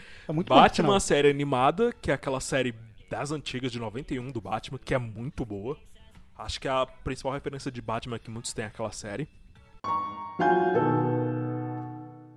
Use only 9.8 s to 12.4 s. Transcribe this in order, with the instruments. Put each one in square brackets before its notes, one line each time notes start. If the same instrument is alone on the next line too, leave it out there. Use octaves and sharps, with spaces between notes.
[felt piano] A#5 C#6
F#3 F4 F5 G#5 G6
B2 D#3 B3 A4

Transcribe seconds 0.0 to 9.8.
é muito Batman, a série animada, que é aquela série das antigas de 91 do Batman, que é muito boa. Acho que é a principal referência de Batman que muitos têm é aquela série.